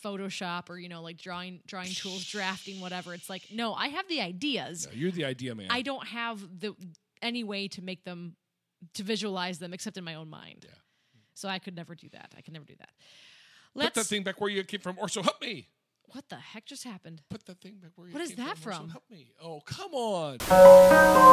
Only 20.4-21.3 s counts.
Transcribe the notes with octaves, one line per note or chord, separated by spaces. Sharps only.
F#3
B5
D#4
C5